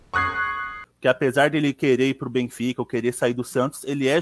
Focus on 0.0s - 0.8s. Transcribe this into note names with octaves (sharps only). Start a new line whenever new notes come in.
C#6 D#6 F#6 G#6 C7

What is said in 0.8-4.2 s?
que apesar dele querer ir para o Benfica ou querer sair do Santos, ele é